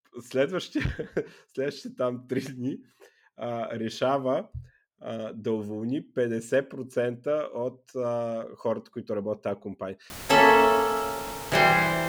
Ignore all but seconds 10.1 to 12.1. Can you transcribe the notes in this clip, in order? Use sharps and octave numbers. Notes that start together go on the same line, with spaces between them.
A#3 C#4 A4 E5
E3 G3 C5